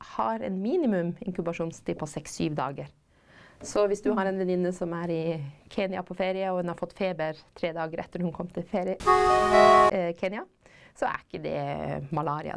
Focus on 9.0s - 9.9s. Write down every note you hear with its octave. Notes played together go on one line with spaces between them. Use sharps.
F#4 G#4
D#5
G#3
E5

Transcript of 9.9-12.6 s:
eh, Kenya, så er ikke det malaria.